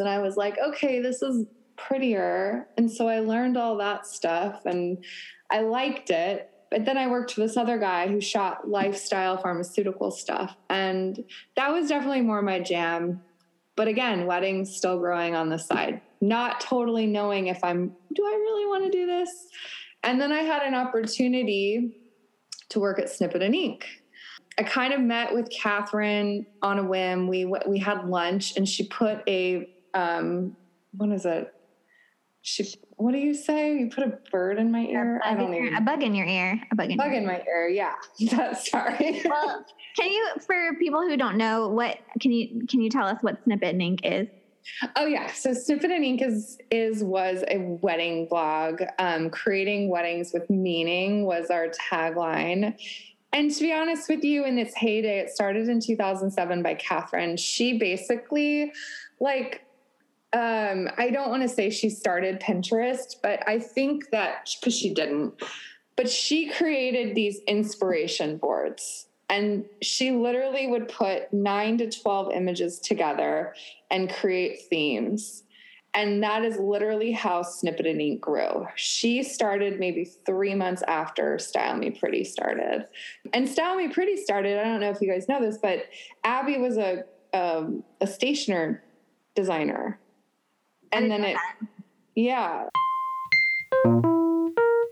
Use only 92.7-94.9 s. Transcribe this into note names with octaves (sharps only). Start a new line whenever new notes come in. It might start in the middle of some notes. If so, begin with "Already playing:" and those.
C6
C7
C5
A#2
E4
A#4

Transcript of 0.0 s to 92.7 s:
And I was like, okay, this is prettier. And so I learned all that stuff and I liked it. But then I worked for this other guy who shot lifestyle pharmaceutical stuff. And that was definitely more my jam. But again, weddings still growing on the side not totally knowing if I'm, do I really want to do this? And then I had an opportunity to work at Snippet and Ink. I kind of met with Catherine on a whim. We we had lunch, and she put a um, what is it? She what do you say? You put a bird in my ear? I don't even a bug in your ear. A bug in, bug in my ear. Yeah. that's sorry. well, can you for people who don't know what can you can you tell us what Snippet and Ink is? Oh yeah, so Snippet and Ink is is was a wedding blog. Um, creating weddings with meaning was our tagline. And to be honest with you, in its heyday, it started in 2007 by Catherine. She basically, like, um, I don't want to say she started Pinterest, but I think that because she didn't, but she created these inspiration boards and she literally would put nine to 12 images together and create themes. And that is literally how Snippet and Ink grew. She started maybe three months after Style Me Pretty started. And Style Me Pretty started, I don't know if you guys know this, but Abby was a, um, a stationer designer. And then it, that. yeah.